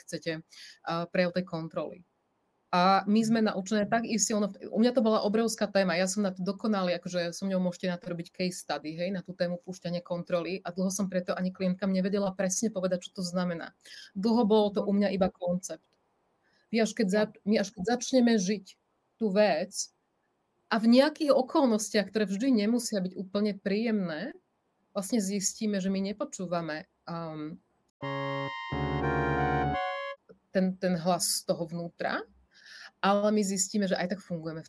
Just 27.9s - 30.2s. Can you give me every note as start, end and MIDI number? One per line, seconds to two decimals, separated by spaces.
28.02 28.47 49
28.02 28.48 73
28.02 29.00 82
28.02 29.00 84
28.72 29.74 38
28.72 29.74 49
28.72 29.29 66
29.02 29.62 65
29.02 29.62 70
29.02 29.62 79
29.36 29.94 78
29.73 30.11 73
29.73 30.11 84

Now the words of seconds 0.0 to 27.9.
chcete, prejav tej kontroly. A my sme naučené tak silno, u mňa to bola obrovská téma, ja som na to dokonali, akože som ňou môžete na to robiť case study, hej, na tú tému púšťania kontroly a dlho som preto ani klientkam nevedela presne povedať, čo to znamená. Dlho bolo to u mňa iba koncept. My až keď, za, my až keď začneme žiť tú vec a v nejakých okolnostiach, ktoré vždy nemusia byť úplne príjemné, vlastne zistíme, že my nepočúvame um,